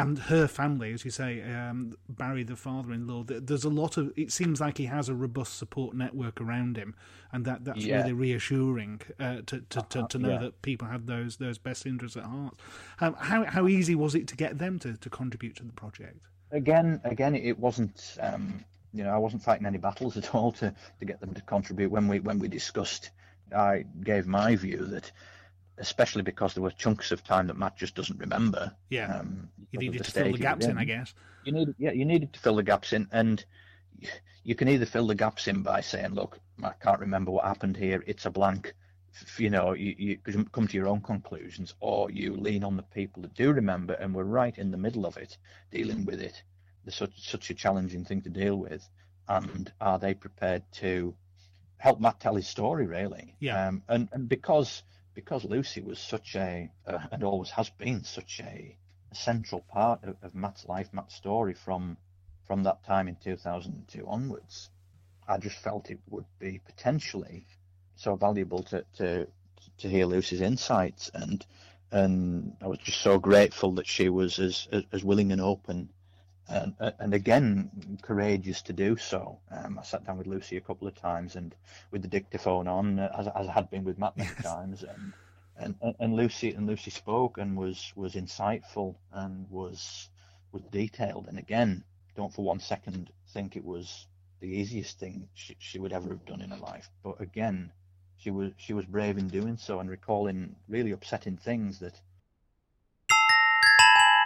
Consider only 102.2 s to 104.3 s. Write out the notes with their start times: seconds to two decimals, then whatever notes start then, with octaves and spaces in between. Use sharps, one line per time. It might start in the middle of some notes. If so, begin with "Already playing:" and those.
103.09 A5 E6 C7 F7
103.29 A#6
103.63 G#6 A6
103.79 A5 B5 E7 F#7
103.96 G#5 F#7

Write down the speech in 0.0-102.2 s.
and her family, as you say, um, Barry, the father-in-law. There's a lot of. It seems like he has a robust support network around him, and that that's yeah. really reassuring uh, to to, to, to know yeah. that people have those those best interests at heart. Um, how how easy was it to get them to, to contribute to the project? Again, again, it wasn't. Um, you know, I wasn't fighting any battles at all to, to get them to contribute. When we when we discussed, I gave my view that especially because there were chunks of time that Matt just doesn't remember. Yeah, um, you needed to fill the gaps in, I guess. You needed, yeah, you needed to fill the gaps in, and you can either fill the gaps in by saying, "Look, I can't remember what happened here. It's a blank." You know, you, you come to your own conclusions, or you lean on the people that do remember and were right in the middle of it, dealing with it. There's such such a challenging thing to deal with, and are they prepared to help Matt tell his story? Really? Yeah. Um, and and because because Lucy was such a uh, and always has been such a, a central part of, of, Matt's life, Matt's story from from that time in 2002 onwards. I just felt it would be potentially so valuable to to, to hear Lucy's insights and and I was just so grateful that she was as as willing and open and, and again courageous to do so. Um, I sat down with Lucy a couple of times and with the dictaphone on, uh, as, as I had been with Matt many yes. times, and, and and Lucy and Lucy spoke and was was insightful and was was detailed. And again, don't for one second think it was the easiest thing she, she would ever have done in her life. But again, she was she was brave in doing so and recalling really upsetting things that